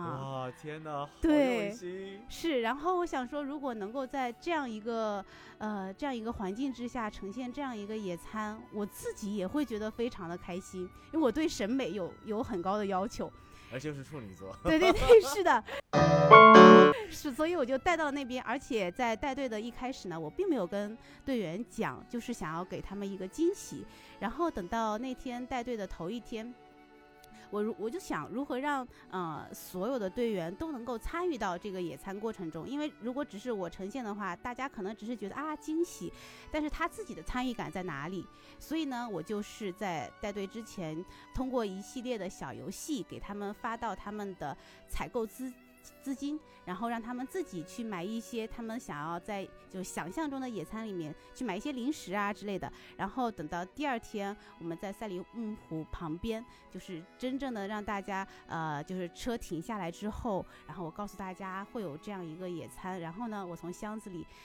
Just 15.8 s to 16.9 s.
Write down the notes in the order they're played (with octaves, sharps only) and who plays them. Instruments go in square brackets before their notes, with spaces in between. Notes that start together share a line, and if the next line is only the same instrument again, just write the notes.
[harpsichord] E2 D3
[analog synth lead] A3 [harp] C6 C#6 F6
[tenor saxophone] D3 [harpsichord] F#3 A#3